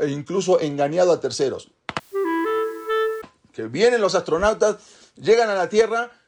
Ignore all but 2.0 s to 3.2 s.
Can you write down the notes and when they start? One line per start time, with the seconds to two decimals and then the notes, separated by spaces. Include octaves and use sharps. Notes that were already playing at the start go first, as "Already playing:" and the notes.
2.14 G4
2.24 E4
2.45 A4
2.87 A4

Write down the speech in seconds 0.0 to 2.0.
e incluso engañado a terceros.